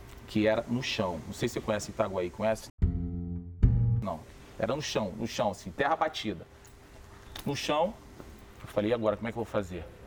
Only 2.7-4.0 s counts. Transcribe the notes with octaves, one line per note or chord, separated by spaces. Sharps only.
F2
G2 A#2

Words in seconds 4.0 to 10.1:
Não. Era no chão, no chão, assim, terra batida. No chão, eu falei, agora, como é que eu vou fazer